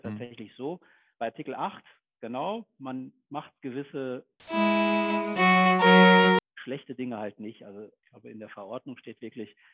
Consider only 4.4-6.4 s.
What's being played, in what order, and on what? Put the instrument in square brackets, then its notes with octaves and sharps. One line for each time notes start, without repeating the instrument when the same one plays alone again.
[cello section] G#3 [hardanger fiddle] E4
[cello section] F#3 [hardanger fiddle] F#4
[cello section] F#3 [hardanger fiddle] A#4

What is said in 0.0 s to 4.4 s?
tatsächlich hm. so, bei Artikel 8, genau, man macht gewisse